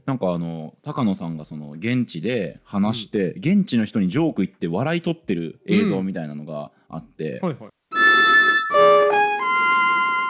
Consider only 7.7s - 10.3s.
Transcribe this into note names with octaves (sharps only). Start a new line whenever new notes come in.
E6 A6
G#4 D5
G#5
C6 F6